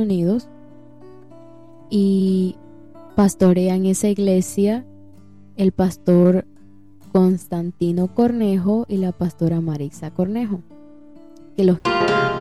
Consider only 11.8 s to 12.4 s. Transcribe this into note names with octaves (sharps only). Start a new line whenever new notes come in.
G3 A#3 F4
F3 G#3
C#3 F4
C3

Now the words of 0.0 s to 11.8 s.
Unidos y pastorean esa iglesia el pastor Constantino Cornejo y la pastora Marisa Cornejo que los